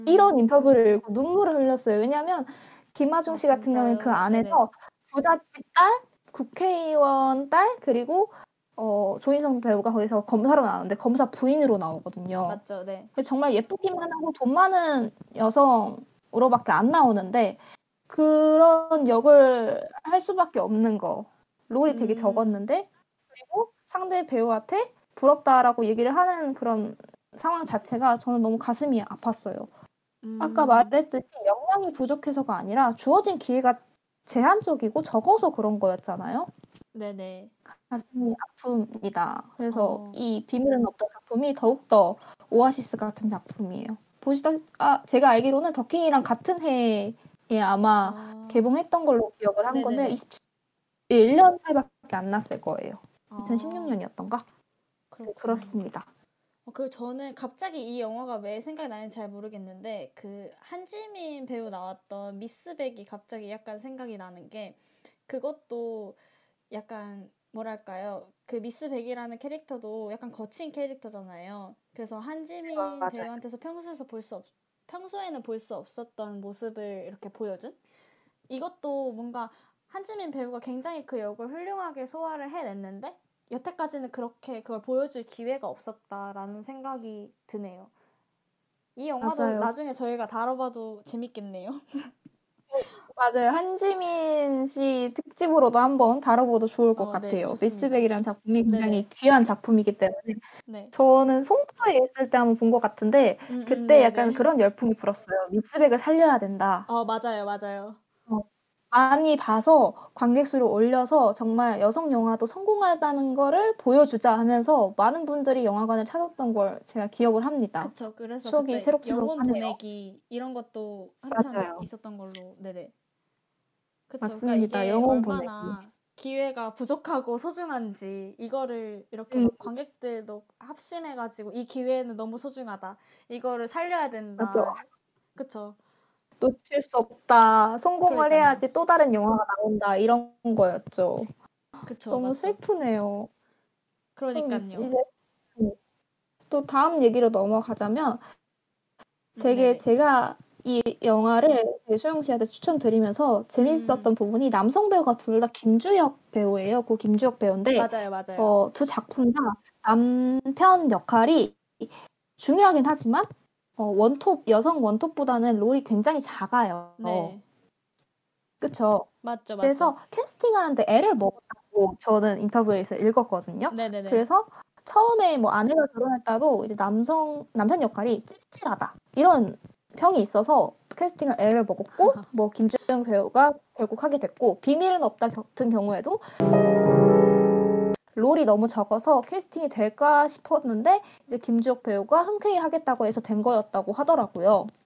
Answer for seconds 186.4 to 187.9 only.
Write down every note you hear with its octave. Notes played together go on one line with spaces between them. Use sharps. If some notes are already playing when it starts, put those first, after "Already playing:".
Already playing: C#3 E3 G3 E5
D#5
A#4
C#3 E3 G3 B4
A4